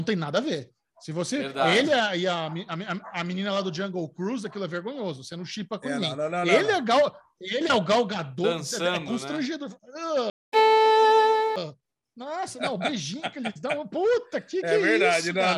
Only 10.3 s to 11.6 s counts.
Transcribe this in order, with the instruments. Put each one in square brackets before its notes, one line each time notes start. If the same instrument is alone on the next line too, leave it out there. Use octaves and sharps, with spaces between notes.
[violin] A4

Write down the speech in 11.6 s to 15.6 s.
Nossa, não, o beijinho que eles dão. Puta, que, que É verdade, isso, não,